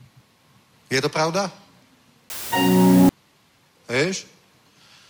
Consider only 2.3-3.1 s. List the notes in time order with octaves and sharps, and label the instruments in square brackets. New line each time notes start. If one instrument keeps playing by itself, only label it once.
[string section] B2 F#3 C#4 F#5 A#5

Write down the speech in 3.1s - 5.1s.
Vieš?